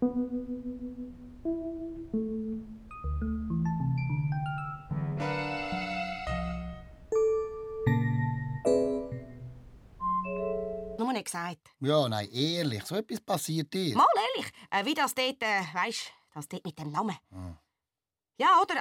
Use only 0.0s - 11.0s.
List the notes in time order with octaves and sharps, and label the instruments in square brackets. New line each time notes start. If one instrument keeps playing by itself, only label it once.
[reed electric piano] B3
E4
A3
[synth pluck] D#6
D2
A3
E3
A5
C3
D7
D3
G5
F6
E6
[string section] E2 [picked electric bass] D3 F#3
[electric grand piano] D4 A#4 B4 [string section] F5 F#5 E6
[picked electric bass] F#3
[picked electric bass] C2 B2 F3 [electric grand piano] D#5
[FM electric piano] A4 D6
A#2 C#3 A5 A#6
C4 G#4 B4 D5 E5
B2
[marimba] F#3 [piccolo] C6
[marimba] G#4 C#5 E5 [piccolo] E7
[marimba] A4 C#5 [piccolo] E5